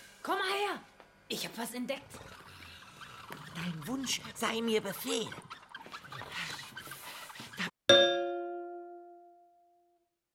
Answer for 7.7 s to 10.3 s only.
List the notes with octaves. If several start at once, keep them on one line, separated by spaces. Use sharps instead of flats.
F4 C#5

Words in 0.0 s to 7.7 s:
komm mal her. Ich hab was entdeckt. Dein Wunsch sei mir Befehl. Da